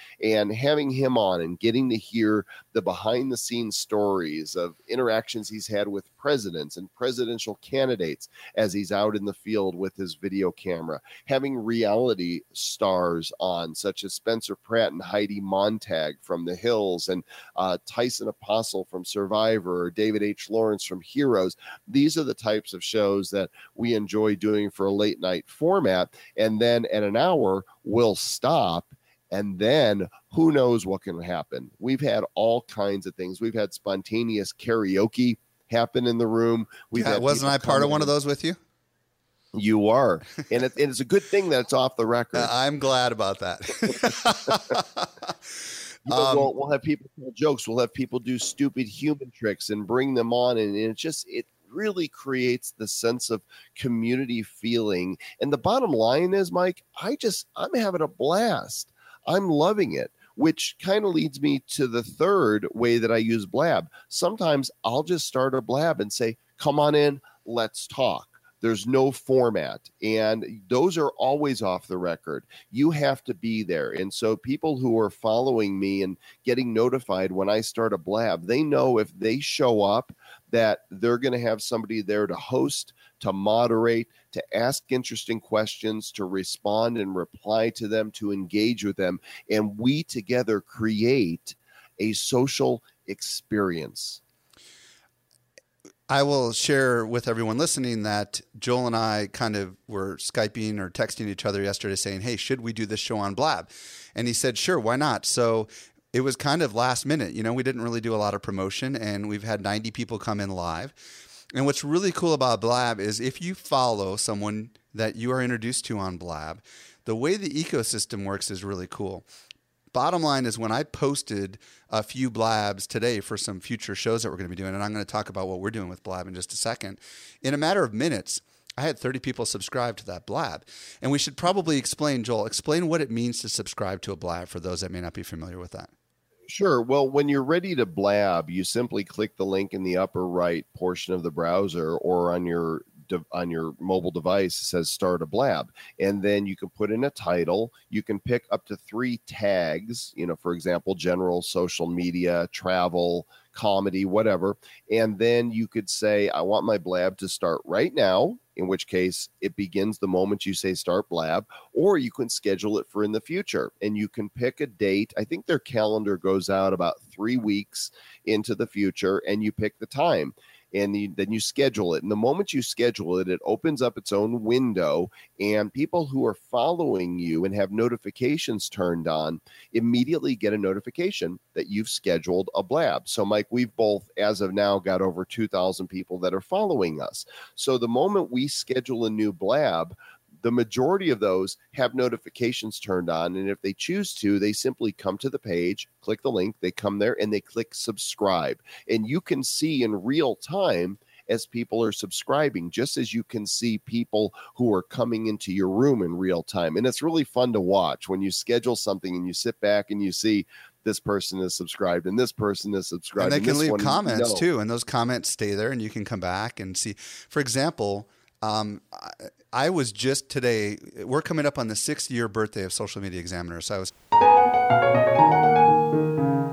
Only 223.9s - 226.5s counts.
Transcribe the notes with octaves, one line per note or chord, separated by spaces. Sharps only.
A#5
B3 G#5
F#5
B3
F#5
B2 F5
C#5
B2 D#5
C#5
G#5
D#3 A#5
F#5
A#3 F#5
G#5
D#3
D#3
C#3